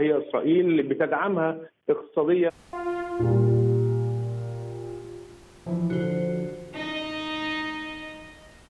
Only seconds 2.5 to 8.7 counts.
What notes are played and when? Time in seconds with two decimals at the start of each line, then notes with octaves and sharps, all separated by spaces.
2.73 F4
3.19 A#2 G3
5.66 E3 F3 E4
5.90 D3 F#4 C5
6.73 D#4 D#5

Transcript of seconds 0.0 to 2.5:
هي إسرائيل بتدعمها اقتصاديا